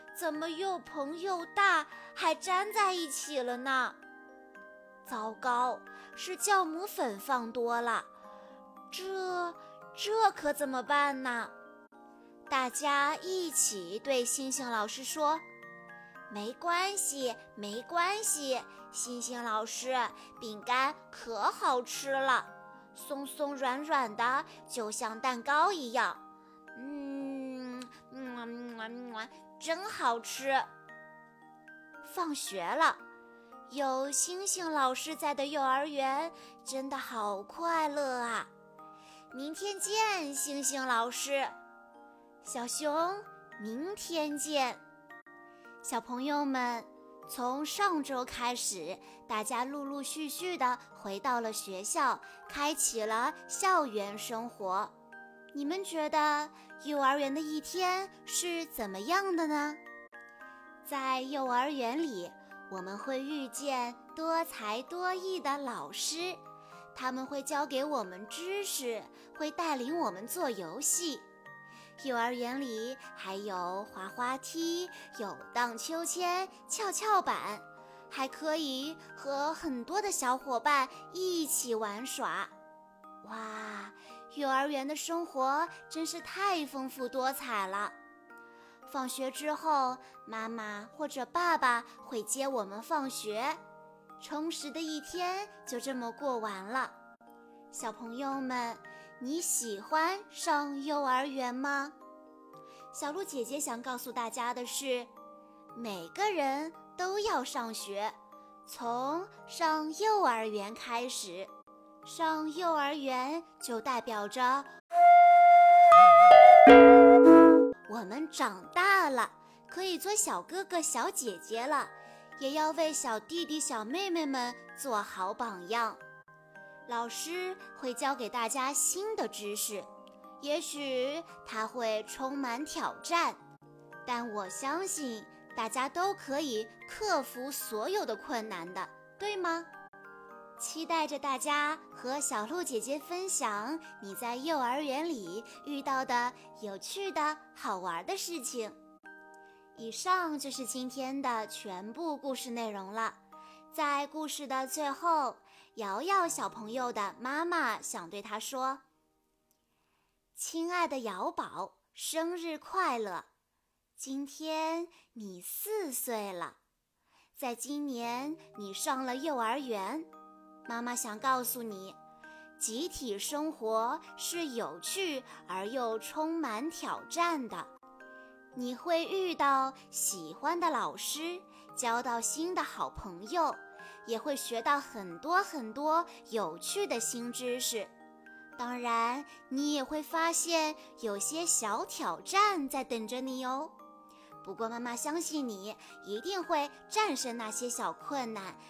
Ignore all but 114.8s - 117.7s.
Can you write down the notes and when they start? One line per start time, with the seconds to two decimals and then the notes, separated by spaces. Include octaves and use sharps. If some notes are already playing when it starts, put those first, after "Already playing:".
114.92 F5
115.92 D#6
116.31 D#5 F#5
116.67 C#4 A4 B4
117.24 E4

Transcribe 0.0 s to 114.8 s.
怎么又蓬又大，还粘在一起了呢？糟糕，是酵母粉放多了，这这可怎么办呢？大家一起对星星老师说：“没关系，没关系，星星老师，饼干可好吃了，松松软软的，就像蛋糕一样。真好吃。”放学了。有星星老师在的幼儿园真的好快乐啊！明天见，星星老师。小熊，明天见。小朋友们，从上周开始，大家陆陆续续的回到了学校，开启了校园生活。你们觉得幼儿园的一天是怎么样的呢？在幼儿园里。我们会遇见多才多艺的老师，他们会教给我们知识，会带领我们做游戏。幼儿园里还有滑滑梯、有荡秋千、跷跷板，还可以和很多的小伙伴一起玩耍。哇，幼儿园的生活真是太丰富多彩了！放学之后，妈妈或者爸爸会接我们放学，充实的一天就这么过完了。小朋友们，你喜欢上幼儿园吗？小鹿姐姐想告诉大家的是，每个人都要上学，从上幼儿园开始。上幼儿园就代表着